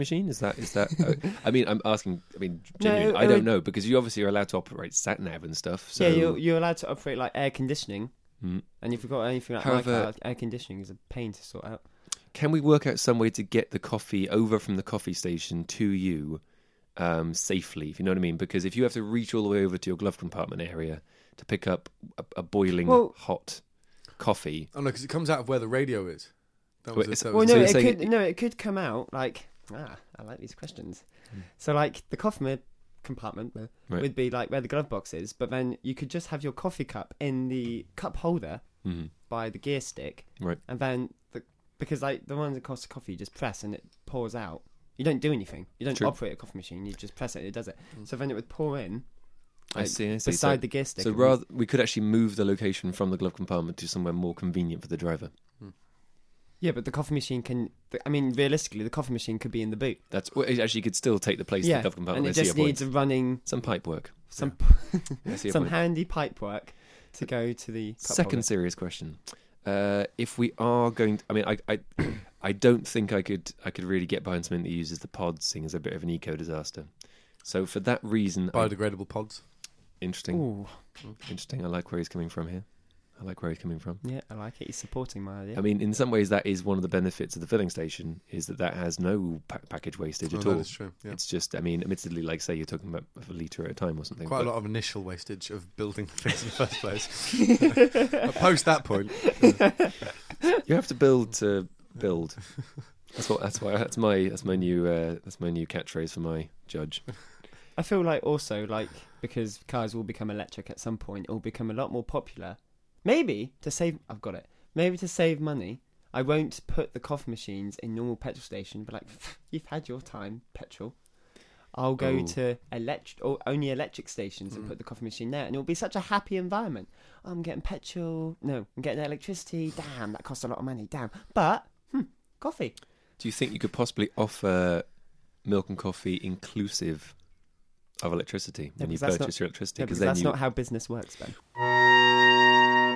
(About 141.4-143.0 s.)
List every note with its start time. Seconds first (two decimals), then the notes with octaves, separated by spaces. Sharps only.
141.58 B2 A#5